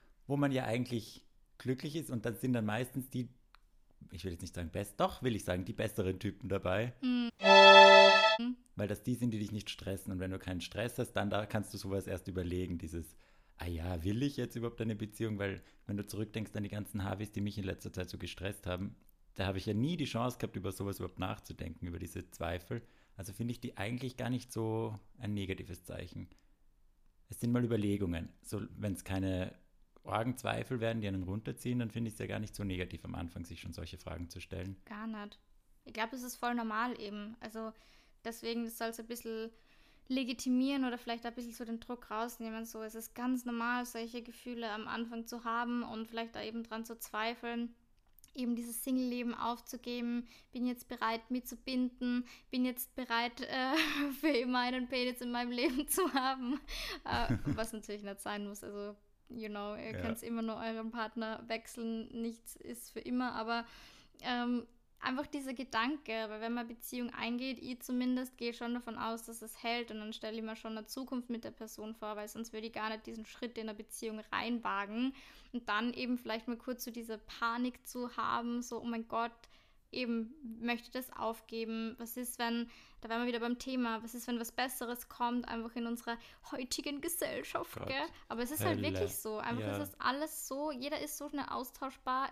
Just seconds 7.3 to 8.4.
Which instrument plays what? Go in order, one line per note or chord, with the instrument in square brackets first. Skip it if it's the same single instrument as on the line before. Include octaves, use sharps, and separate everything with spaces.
[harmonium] G3 [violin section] E5 A5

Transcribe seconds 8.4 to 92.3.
weil das die sind, die dich nicht stressen und wenn du keinen Stress hast, dann da kannst du sowas erst überlegen, dieses ah ja, will ich jetzt überhaupt eine Beziehung? Weil wenn du zurückdenkst an die ganzen Harveys, die mich in letzter Zeit so gestresst haben, da habe ich ja nie die Chance gehabt, über sowas überhaupt nachzudenken, über diese Zweifel. Also finde ich die eigentlich gar nicht so ein negatives Zeichen. Es sind mal Überlegungen. So, wenn es keine Orgenzweifel werden, die einen runterziehen, dann finde ich es ja gar nicht so negativ am Anfang, sich schon solche Fragen zu stellen. Gar nicht. Ich glaube, es ist voll normal eben. Also deswegen soll es ein bisschen legitimieren oder vielleicht ein bisschen so den Druck rausnehmen. So, es ist ganz normal, solche Gefühle am Anfang zu haben und vielleicht da eben dran zu zweifeln eben dieses Single-Leben aufzugeben, bin jetzt bereit, mich zu binden, bin jetzt bereit, äh, für immer einen Penis in meinem Leben zu haben, äh, was natürlich nicht sein muss. Also, you know, ihr ja. könnt immer nur euren Partner wechseln, nichts ist für immer, aber ähm, einfach dieser Gedanke, weil wenn man Beziehung eingeht, ich zumindest gehe schon davon aus, dass es hält und dann stelle ich mir schon eine Zukunft mit der Person vor, weil sonst würde ich gar nicht diesen Schritt in eine Beziehung reinwagen. Und dann eben vielleicht mal kurz so diese Panik zu haben, so, oh mein Gott, eben möchte das aufgeben? Was ist, wenn, da wären wir wieder beim Thema, was ist, wenn was Besseres kommt, einfach in unserer heutigen Gesellschaft, Gott, gell? Aber es ist halt Hölle. halt wirklich so. Einfach ja. ist es alles so, jeder ist so schnell austauschbar.